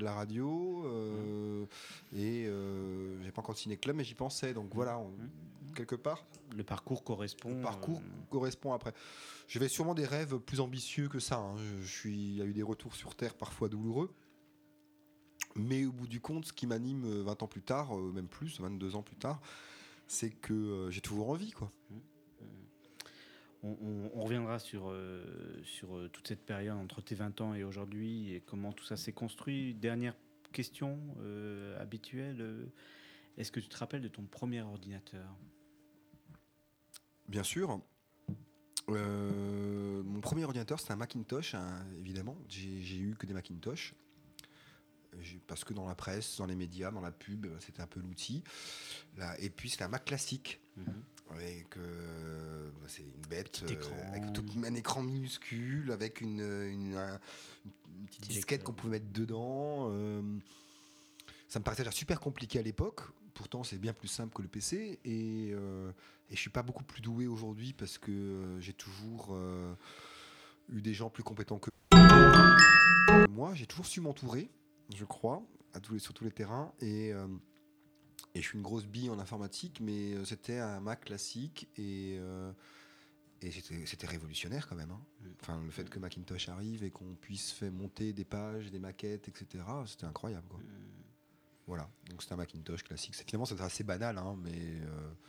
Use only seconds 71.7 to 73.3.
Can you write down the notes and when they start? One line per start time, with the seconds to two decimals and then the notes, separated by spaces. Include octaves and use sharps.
71.92 E4 G4 E5 E6 G#6
72.09 C#3 F4
72.34 D#4 D6 G#6
72.57 A6 A#6 E7
73.08 G#3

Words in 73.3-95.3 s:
moi. J'ai toujours su m'entourer, je crois, à tous les, sur tous les terrains. Et, euh, et je suis une grosse bille en informatique, mais euh, c'était un Mac classique et, euh, et c'était c'était révolutionnaire quand même. hein. Enfin, le fait que Macintosh arrive et qu'on puisse faire monter des pages, des maquettes, etc., c'était incroyable. quoi. Voilà, donc c'était un Macintosh classique. C'est- Finalement, c'est assez banal, hein, mais euh,